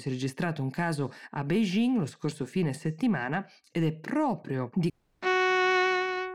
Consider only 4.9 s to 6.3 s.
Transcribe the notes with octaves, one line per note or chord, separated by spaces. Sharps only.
F#4